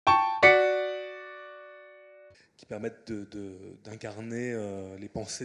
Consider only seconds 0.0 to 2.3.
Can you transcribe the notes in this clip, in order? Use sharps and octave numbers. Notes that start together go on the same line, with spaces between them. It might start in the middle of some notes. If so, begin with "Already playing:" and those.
G5 A5 C#6
F#4 D5 B6 C#7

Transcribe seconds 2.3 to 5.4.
qui permettent de- de- d'incarner euh, les pensées